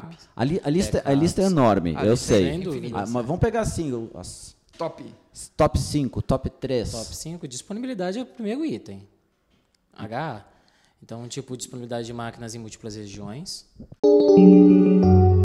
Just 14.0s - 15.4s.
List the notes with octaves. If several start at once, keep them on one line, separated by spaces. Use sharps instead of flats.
D4 G#4
D4
G4
F#3
F#3
F#3
F#3
F#2 F#4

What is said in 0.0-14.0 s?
máquinas. A, li- a lista, a lista é enorme, A eu é sei. Ah, mas vamos pegar assim, as Top. top 5, top 3. Top 5, disponibilidade é o primeiro item. H. Então, tipo, disponibilidade de máquinas em múltiplas regiões,